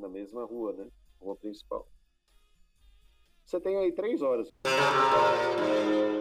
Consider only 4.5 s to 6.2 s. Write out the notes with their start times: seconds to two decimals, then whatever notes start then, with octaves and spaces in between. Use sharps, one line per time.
4.65 C3
4.77 C#3
4.91 C3
5.11 A#2
5.58 G#2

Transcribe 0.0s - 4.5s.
Na mesma rua, né? Rua principal. Você tem aí três horas.